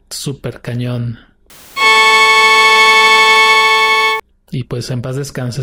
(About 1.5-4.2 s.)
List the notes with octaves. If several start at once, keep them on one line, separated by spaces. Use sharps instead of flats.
A4 C#6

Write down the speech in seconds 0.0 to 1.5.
súper cañón.